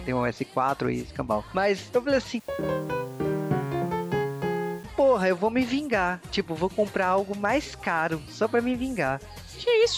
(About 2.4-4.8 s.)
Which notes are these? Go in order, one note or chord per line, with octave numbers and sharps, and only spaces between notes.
C#5
D#3 G3 C#5
C5
C3 B4
D#3 G4
G3
C#3 F#4
F4
F3
A4
C#3 G#4
F3 G#4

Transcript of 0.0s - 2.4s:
Uhum. tem o S4 e escambau. Mas eu falei assim,